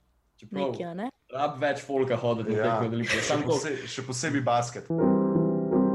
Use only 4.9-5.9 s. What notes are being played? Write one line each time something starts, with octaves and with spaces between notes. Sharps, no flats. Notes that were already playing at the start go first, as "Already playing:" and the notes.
Already playing: E3
G3 C4 G4 A#4
E3
G3 C4 G4 A#4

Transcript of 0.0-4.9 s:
Čeprav, Nekje, a ne? rab več folka hoditi na Ja, tekme od Olimpije. še, Samo to, posebej, še posebej basket.